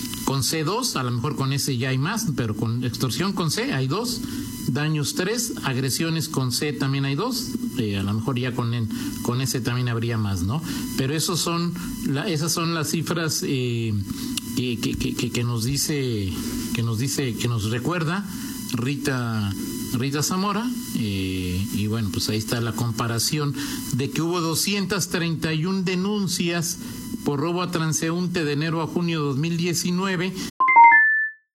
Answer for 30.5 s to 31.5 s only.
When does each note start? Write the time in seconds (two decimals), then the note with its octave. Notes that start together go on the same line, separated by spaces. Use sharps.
30.60 C6
30.68 C7
30.76 A#5
30.84 C7
30.92 A6